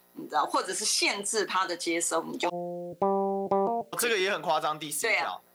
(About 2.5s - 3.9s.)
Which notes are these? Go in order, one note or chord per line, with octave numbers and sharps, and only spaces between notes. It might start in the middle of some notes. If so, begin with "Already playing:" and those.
Already playing: F3
G3
G3
A#3